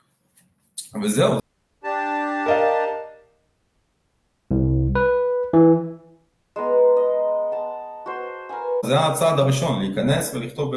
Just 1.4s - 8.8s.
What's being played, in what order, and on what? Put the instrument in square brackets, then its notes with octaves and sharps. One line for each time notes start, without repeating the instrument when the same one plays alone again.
[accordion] D4 G4 A5
[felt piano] A#4 D#5 F5
[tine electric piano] C2
B4
E3
[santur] G#3 B3 A#5
D#5
F#5 A5
F#4 C5
A#4 B4 F#5 G#5